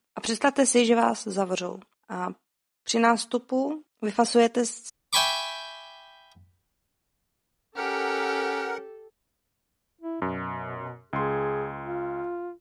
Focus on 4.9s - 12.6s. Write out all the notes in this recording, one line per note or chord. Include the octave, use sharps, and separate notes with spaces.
E5 G5 G#5 B5 C#6 D6
C#4 G4 A4 A#4 F#5
E4
F#2 B2
C#2 G#4 C6
F4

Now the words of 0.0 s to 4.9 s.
A představte si, že vás zavřou. A při nástupu vyfasujete